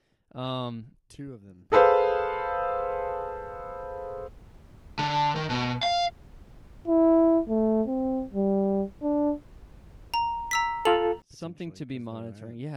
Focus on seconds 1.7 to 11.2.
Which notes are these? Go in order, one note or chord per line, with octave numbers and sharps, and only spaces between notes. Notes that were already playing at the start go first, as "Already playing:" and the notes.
G#4 A4 B4 C5 F5
D3
D#3
B2
F5
E4
A3
C4
G3
D4
A#5
A#5 E6 B6
F4 A4 F7 F#7